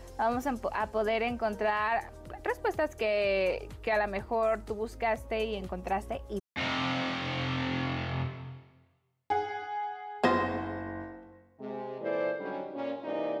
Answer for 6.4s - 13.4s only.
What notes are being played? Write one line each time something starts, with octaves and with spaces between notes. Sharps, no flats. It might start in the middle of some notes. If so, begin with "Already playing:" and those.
F2 C3
G#4 F#5
F#1 B3 F4 C5 A#6
C3 G#3
A#2 E3 E4 A4 C5 D5
G#2 D3 F#3 G3 C#4 D#4
A#2 C#4
G#2 C3 E3 A#3 D#4 D5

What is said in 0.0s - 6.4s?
vamos a, poder encontrar respuestas que, que, a lo mejor tú buscaste y encontraste y